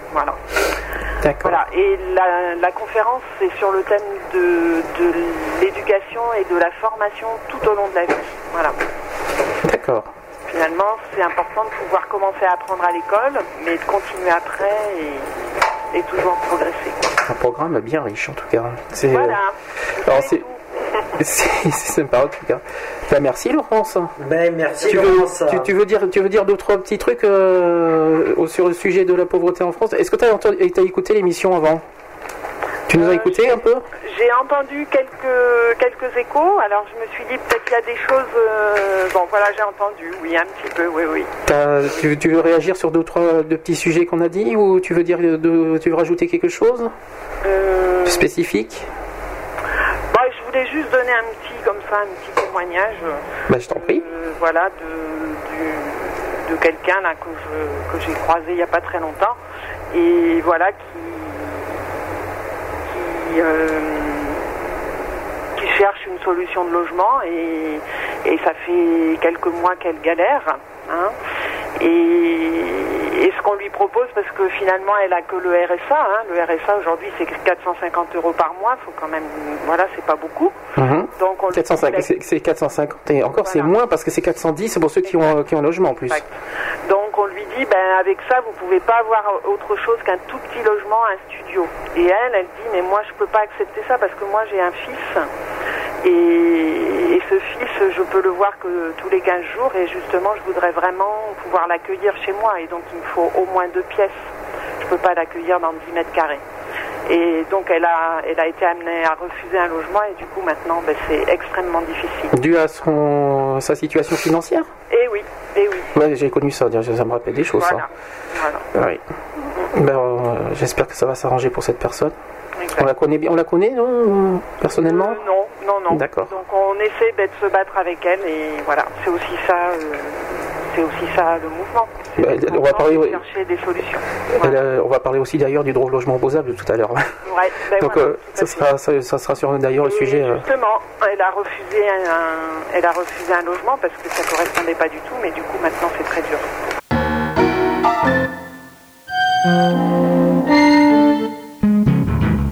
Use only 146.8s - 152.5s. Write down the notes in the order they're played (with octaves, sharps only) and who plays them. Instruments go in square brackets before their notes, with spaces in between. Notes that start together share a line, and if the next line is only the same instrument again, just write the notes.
[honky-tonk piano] D#2 C5
B1 E4 F#4 A#4 D7
E5 F5 A5 A#5 D6
F1 C4 A6
[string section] F#5 G6
[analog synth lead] F3
[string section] A#1 C4
[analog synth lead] D4 [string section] A#5 C7
[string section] A3 A4
[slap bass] G#3
C#3 F3 G#3 C#4
D2 A2 C#3
D#2 G#2 B2 E3
C#2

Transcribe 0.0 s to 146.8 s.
Voilà. D'accord. Voilà. Et la, la conférence, c'est sur le thème de, de l'éducation et de la formation tout au long de la vie. Voilà. D'accord. Finalement, c'est important de pouvoir commencer à apprendre à l'école, mais de continuer après et, et toujours progresser. Un programme bien riche en tout cas. C'est, Voilà. Alors c'est, c'est, c'est sympa en tout cas. Ben, merci Laurence. Ben, merci, Tu veux, Laurence. tu, tu veux dire, tu veux dire deux trois petits trucs euh, au- sur le sujet de la pauvreté en France? Est-ce que tu as, entendu, t'as écouté l'émission avant? Tu nous as écouté un peu? J'ai entendu quelques, quelques échos, alors je me suis dit peut-être qu'il y a des choses. euh, bon, voilà, j'ai entendu, oui, un petit peu, oui, oui. Tu, tu veux réagir sur deux trois deux petits sujets qu'on a dit ou tu veux dire de, tu veux rajouter quelque chose? Euh, spécifique? Voulais juste donner un petit, comme ça, un petit témoignage. Bah, je t'en prie. euh, voilà, de, de quelqu'un là que je- que j'ai croisé il n'y a pas très longtemps et voilà qui qui, euh, qui cherche une solution de logement et, et ça fait quelques mois qu'elle galère. hein. Et, et ce qu'on lui propose, parce que finalement elle a que le RSA, hein, le RSA aujourd'hui c'est 450 euros par mois, faut quand même, voilà, c'est pas beaucoup. Mhm. Donc on lui 450, c'est, c'est 450 et encore c'est moins parce que c'est 410 c'est pour ceux qui ont qui ont un logement en plus. Donc on lui dit, ben avec ça, vous pouvez pas avoir autre chose qu'un tout petit logement, un studio. Et elle, elle dit, mais moi je peux pas accepter ça parce que moi j'ai un fils. Et, et ce fils, je peux le voir que tous les 15 jours et justement je voudrais vraiment pouvoir l'accueillir chez moi. Et donc il me faut au moins deux pièces. Je peux pas l'accueillir dans 10 mètres carrés. Et donc elle a, elle a été amenée à refuser un logement et du coup maintenant ben, c'est extrêmement difficile. Dû à son sa situation financière Et oui, et oui. Ouais, j'ai connu ça, ça me rappelle des choses. Voilà. ça. Oui. Ben, euh, j'espère que ça va s'arranger pour cette personne. On la connaît bien, on la connaît, non Personnellement Euh, non, non, non. D'accord. Donc on essaie ben, de se battre avec elle et voilà, c'est aussi ça, euh, c'est aussi ça le mouvement. Bah, on va parler, de chercher des solutions. Euh, on va parler aussi d'ailleurs du droit au logement opposable tout à l'heure. Ouais, ben Donc voilà, ça, sera, ça, ça sera sur d'ailleurs le Et sujet. Justement, elle a refusé un, elle a refusé un logement parce que ça correspondait pas du tout, mais du coup maintenant c'est très dur.